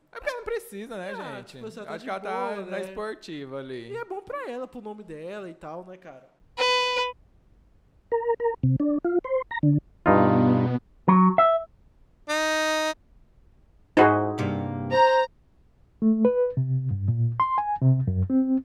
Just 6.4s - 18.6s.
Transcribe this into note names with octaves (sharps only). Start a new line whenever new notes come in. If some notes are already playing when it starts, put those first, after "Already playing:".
B4
A#4
A#4
C3
D4
F4
C5
A#5
D3
G2 B2 B3 D#4 F4
F#3
E5
D#4
G#2 D#4 E4 F#4 G#4 C5
G2 C3 A#3
C5 A#5
A3
B4
C3
G2
A#2
C6
G#5
C3
F#2
C4